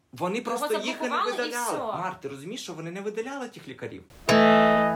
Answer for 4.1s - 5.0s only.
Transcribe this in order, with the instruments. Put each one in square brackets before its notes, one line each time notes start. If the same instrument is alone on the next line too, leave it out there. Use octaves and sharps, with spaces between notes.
[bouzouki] E3 [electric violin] A3 [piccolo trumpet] D#5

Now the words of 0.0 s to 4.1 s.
Вони просто їх не видаляли. Март, ти розумієш, що вони не видаляли тих лікарів.